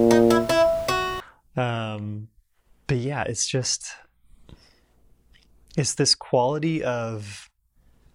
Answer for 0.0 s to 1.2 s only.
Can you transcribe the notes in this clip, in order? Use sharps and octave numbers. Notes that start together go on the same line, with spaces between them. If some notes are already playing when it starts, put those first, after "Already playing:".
Already playing: A#2
D#4
E4
E4
F#4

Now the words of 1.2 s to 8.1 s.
Mm-hmm. Um, but yeah, it's just it's this quality of